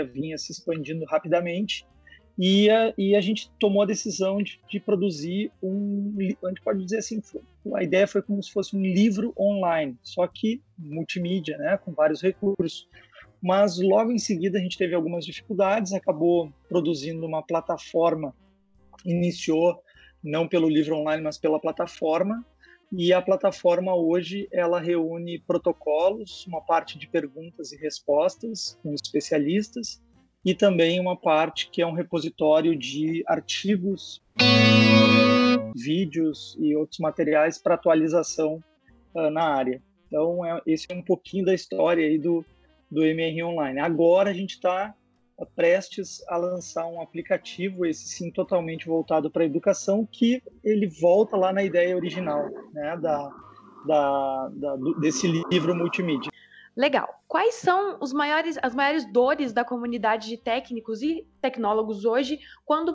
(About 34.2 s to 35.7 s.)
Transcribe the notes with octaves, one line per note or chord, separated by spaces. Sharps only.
A2 B3 C#5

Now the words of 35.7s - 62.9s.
vídeos e outros materiais para atualização uh, na área. Então, é, esse é um pouquinho da história aí do, do MR Online. Agora a gente está prestes a lançar um aplicativo, esse sim totalmente voltado para a educação, que ele volta lá na ideia original né, da, da, da, desse livro multimídia. Legal. Quais são os maiores, as maiores dores da comunidade de técnicos e tecnólogos hoje quando